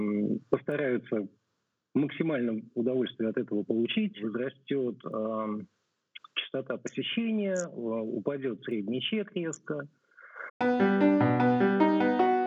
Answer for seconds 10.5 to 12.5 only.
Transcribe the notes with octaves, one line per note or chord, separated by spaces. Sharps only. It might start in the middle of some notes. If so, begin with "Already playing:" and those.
B3
G3
D4
B2
B3
G3
D#4
B3
F#4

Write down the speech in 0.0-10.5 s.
постараются максимальное удовольствие от этого получить. Возрастет частота посещения, э, упадет средний чек резко.